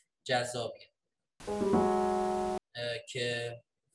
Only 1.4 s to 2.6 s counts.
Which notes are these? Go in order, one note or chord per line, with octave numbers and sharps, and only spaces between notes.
G#3
G3
F#3 G#3